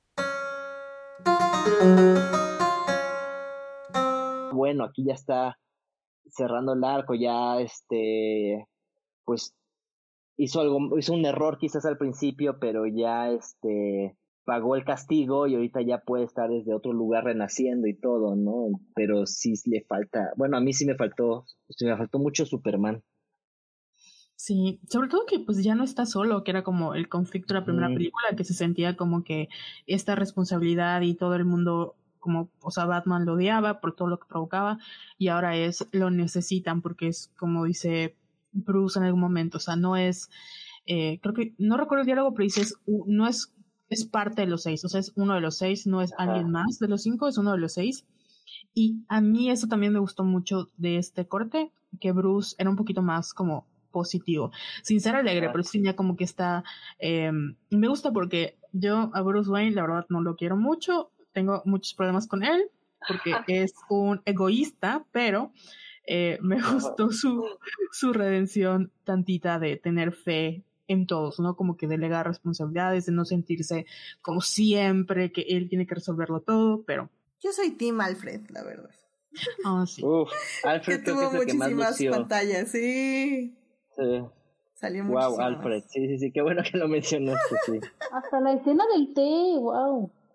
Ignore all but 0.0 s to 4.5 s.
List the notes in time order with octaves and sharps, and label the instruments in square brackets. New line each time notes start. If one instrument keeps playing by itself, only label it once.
[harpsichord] C#4
F4
F4
D#4
G#3
F#3
F#3
C#4
D#4
F4
C#4
C4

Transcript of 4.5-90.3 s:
bueno, aquí ya está cerrando el arco, ya este, pues hizo algo, hizo un error quizás al principio, pero ya este, pagó el castigo y ahorita ya puede estar desde otro lugar renaciendo y todo, ¿no? Pero sí le falta, bueno, a mí sí me faltó, sí me faltó mucho Superman. Sí, sobre todo que pues ya no está solo, que era como el conflicto de la primera película, que se sentía como que esta responsabilidad y todo el mundo como, o sea, Batman lo odiaba por todo lo que provocaba y ahora es, lo necesitan porque es como dice Bruce en algún momento, o sea, no es, eh, creo que, no recuerdo el diálogo, pero dice, no es, es parte de los seis, o sea, es uno de los seis, no es alguien más de los cinco, es uno de los seis. Y a mí eso también me gustó mucho de este corte, que Bruce era un poquito más como positivo, sin ser alegre, pero sí tenía como que está, eh, me gusta porque yo a Bruce Wayne la verdad no lo quiero mucho, tengo muchos problemas con él porque es un egoísta, pero eh, me gustó su, su redención tantita de tener fe en todos, ¿no? Como que delegar responsabilidades, de no sentirse como siempre que él tiene que resolverlo todo, pero... Yo soy Tim Alfred, la verdad. Ah, sí. Uf, Alfred que tuvo muchísimas pantallas, sí. Sí. Salió Wow, Alfred, sí, sí, sí, qué bueno que lo mencionaste, sí. Hasta la escena del té, wow.